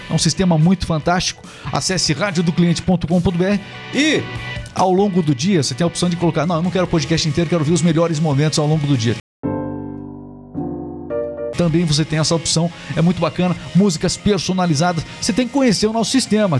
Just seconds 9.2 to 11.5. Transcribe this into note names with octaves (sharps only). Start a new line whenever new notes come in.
G1 G2 D3 G3 A4 C5
E2 D3 F3
A#4 D5
A#4 D5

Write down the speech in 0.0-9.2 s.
É um sistema muito fantástico. Acesse radiodocliente.com.br e ao longo do dia você tem a opção de colocar, não, eu não quero o podcast inteiro, quero ver os melhores momentos ao longo do dia.